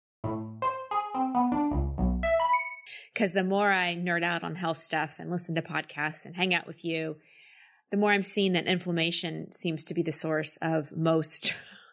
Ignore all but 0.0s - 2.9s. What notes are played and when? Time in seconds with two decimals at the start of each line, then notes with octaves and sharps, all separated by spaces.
0.24 A2
0.62 C5
0.91 G#4
1.15 C4
1.35 B3
1.52 D4
1.71 C#2
1.98 B1
2.23 E5
2.40 B5
2.53 C#7